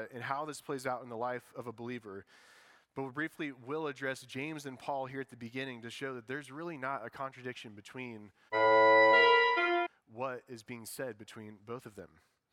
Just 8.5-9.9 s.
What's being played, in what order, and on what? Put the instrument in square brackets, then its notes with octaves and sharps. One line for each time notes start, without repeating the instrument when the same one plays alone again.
[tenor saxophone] A2 [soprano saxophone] B5
[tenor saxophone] A#4
F4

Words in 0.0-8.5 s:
it, and how this plays out in the life of a believer. But we briefly will address James and Paul here at the beginning to show that there's really not a contradiction between